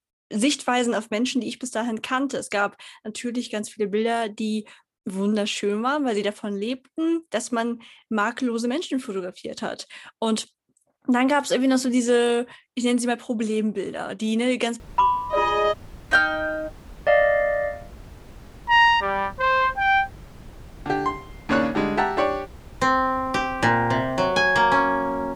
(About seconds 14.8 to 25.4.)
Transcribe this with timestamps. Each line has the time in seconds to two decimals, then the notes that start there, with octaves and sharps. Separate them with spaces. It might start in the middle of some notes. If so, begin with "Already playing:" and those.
14.98 B5 C6 D6
15.33 F4 G#4 D5 D#5
16.11 D#4 G5 F6
17.07 D5 D#5 F5
18.69 A#5
19.01 G3
19.40 C5
19.77 G5
20.86 D3 G4
21.06 C6
21.49 D#2 C#3 A#3 D4 C#5 F#6
21.75 D3 G3 G#3
21.97 G4 E5 F#5 A5 A#5
22.17 D4 G4 C#5 D5
22.81 C4
23.34 G4
23.63 A#2
23.90 C3
24.18 F#3
24.36 G#5
24.56 A#3
24.72 C#4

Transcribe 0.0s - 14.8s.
Sichtweisen auf Menschen, die ich bis dahin kannte. Es gab natürlich ganz viele Bilder, die wunderschön waren, weil sie davon lebten, dass man makellose Menschen fotografiert hat. Und dann gab es irgendwie noch so diese, ich nenne sie mal Problembilder, die ne, ganz